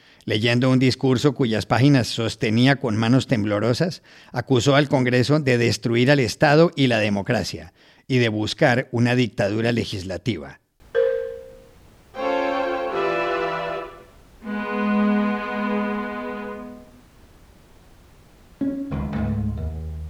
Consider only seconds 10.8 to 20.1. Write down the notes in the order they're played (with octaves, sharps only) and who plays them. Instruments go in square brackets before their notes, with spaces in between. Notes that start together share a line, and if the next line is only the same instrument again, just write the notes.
[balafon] A#4 C5
[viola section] C#4 F4 A4 C5 C#5 G5
E3 F4 G4 B4 D5 E5
G#3 B3
[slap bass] C#4
D1 C#2 D#3
C#2 G#2 A3
D#2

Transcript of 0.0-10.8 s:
Leyendo un discurso cuyas páginas sostenía con manos temblorosas, acusó al Congreso de destruir al Estado y la democracia, y de buscar una dictadura legislativa.